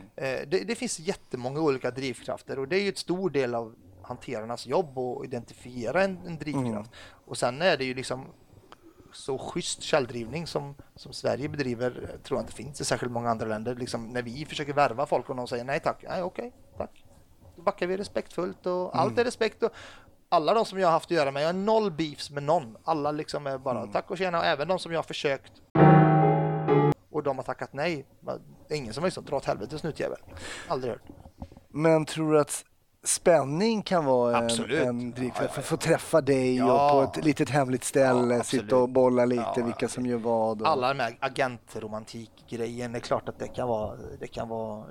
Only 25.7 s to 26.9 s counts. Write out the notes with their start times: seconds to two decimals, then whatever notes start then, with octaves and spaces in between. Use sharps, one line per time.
25.75 D#2 D#3 F#3 E4
26.22 G#4
26.68 D3 G#4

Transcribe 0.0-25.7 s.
Eh, det, det finns jättemånga olika drivkrafter och det är ju ett stor del av hanterarnas jobb att identifiera en, en drivkraft. Och sen är det ju liksom så schysst källdrivning som, som Sverige bedriver tror jag inte finns i särskilt många andra länder. Liksom när vi försöker värva folk och någon säger nej tack, nej okej, tack. Då backar vi respektfullt och allt är respekt. Och alla de som jag har haft att göra med, jag har noll beefs med någon. Alla liksom är bara tack och tjena och även de som jag har försökt